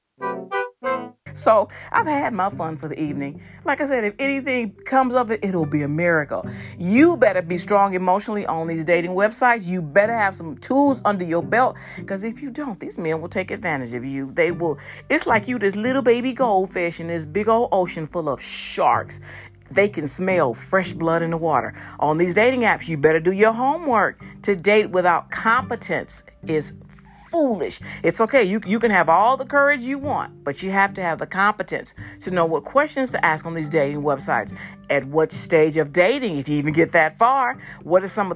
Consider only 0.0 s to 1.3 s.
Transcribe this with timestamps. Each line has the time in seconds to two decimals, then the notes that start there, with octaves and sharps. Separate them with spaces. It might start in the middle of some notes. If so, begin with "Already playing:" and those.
0.20 C3 F#3 A3 G4 B4
0.52 G4 B4
0.84 A2 E3 B3 A4 C5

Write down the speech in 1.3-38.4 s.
So I've had my fun for the evening. Like I said, if anything comes of it, it'll be a miracle. You better be strong emotionally on these dating websites. You better have some tools under your belt. Because if you don't, these men will take advantage of you. They will. It's like you, this little baby goldfish in this big old ocean full of sharks they can smell fresh blood in the water. On these dating apps, you better do your homework. To date without competence is foolish. It's okay. You, you can have all the courage you want, but you have to have the competence to know what questions to ask on these dating websites. At what stage of dating, if you even get that far, what are some of